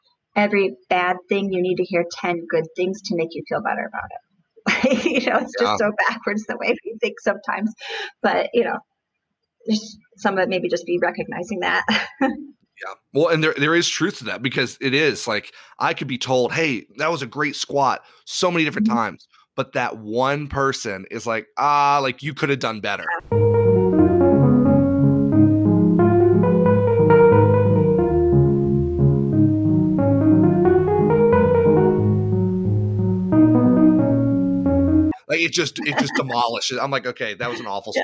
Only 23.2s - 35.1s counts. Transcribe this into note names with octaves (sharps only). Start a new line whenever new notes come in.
G#2 A#4
A#4
F#3
F#4
D#4
F#2 F4
C#4
C#3 G#3
B3
F#2 C#4
C#3 G#3
G#2 D#4
F3 G#3
G#2 F4
F#4
F3 G#3
B4
G#2 B4
A#4
D#3 F#3
A#4
G#2 B4
B4
D#3 F#3
A#4
D#2 F4
C#3 G#3
D#2
C#3 G#3
G#2 D#4
D#3 F#3
G#2 C#4
D#4
D#3 F#3
F4
F#2 F#4
G#4
D#3 G#3
A#4
F#2 B4
A#4
D#3 G#3
F#4
G#2
F#3
G#2
F#3
A#2 D#4
B3
F#3
D#4
A#2 C#4
F#3
F2 C#4
D#4